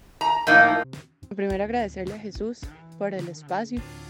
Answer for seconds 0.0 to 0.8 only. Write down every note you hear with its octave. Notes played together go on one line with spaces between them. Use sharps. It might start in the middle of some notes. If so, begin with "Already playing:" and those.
A#5
A2 F3 A#3 D#4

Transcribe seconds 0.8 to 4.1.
Primero agradecerle a Jesús por el espacio.